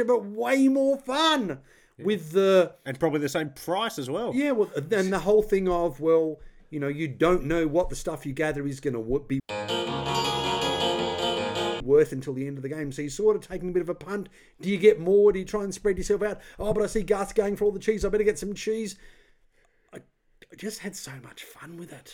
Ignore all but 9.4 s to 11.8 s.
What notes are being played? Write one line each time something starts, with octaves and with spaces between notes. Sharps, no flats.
G#2
F3 A#3
C#2
C#3 F#3
A#4
C#2 G#4
C#3 F#3
F2 G#4
F3 A#3
F2
F3 A#3
G#2
F3 G#3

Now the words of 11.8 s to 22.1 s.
worth until the end of the game. So you're sort of taking a bit of a punt. Do you get more? Do you try and spread yourself out? Oh, but I see Garth going for all the cheese. I better get some cheese. I, I just had so much fun with it.